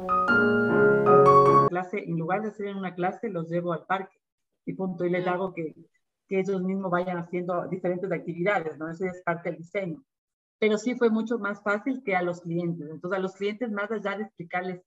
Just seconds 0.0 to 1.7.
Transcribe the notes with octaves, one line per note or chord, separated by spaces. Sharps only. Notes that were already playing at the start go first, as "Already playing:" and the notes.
Already playing: F#3
D#6
A#2 G#3 F6
C#3 F3 G#3
C#3 F#3 D#6
C#6
C#3 F3 G#3 C#6